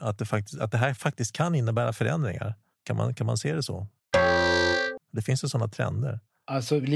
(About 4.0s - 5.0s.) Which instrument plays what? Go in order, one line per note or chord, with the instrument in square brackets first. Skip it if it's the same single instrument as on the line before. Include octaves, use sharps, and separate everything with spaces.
[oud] F2 [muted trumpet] G4 [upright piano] C#5